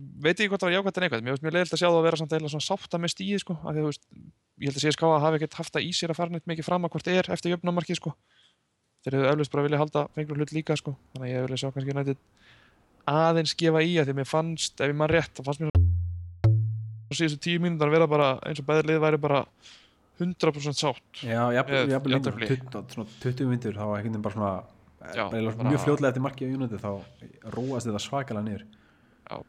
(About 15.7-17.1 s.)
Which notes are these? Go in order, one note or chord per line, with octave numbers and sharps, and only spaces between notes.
F2
A2